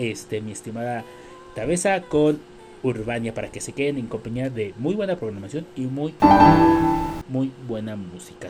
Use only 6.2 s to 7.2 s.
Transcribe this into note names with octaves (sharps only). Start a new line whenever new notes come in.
G2 A5
G5
A5
E3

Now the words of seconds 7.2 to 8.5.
muy buena música